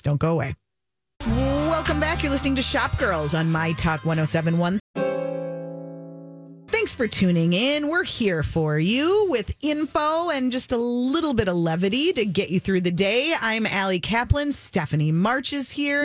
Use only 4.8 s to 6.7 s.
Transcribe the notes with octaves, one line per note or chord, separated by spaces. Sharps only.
E3 C#4 G4 C5 C#5